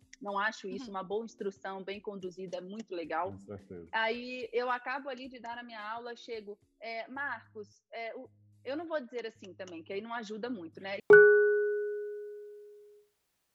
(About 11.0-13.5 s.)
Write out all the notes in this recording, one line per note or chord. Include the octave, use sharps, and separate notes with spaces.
G#4 F#6